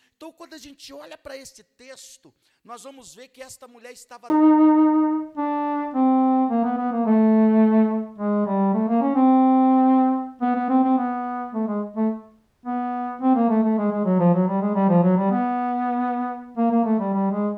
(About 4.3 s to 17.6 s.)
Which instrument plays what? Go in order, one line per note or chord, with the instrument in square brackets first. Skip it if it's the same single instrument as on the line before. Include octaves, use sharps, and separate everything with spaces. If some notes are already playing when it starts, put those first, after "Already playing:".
Already playing: [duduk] D#4
D4
C4
A#3
B3
B3
A#3
A3
G#3
G3
A3
A#3
C#4
C4
B3
B3
C4
C4
B3
A3
G#3
A3
B3
C4
A#3
A3
A3
G#3
G#3
F#3
F3
F#3
G3
G#3
G3
F3
F#3
G3
B3
A#3
A#3
A3
G3
G3
G#3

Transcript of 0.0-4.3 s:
Então, quando a gente olha para este texto, nós vamos ver que esta mulher estava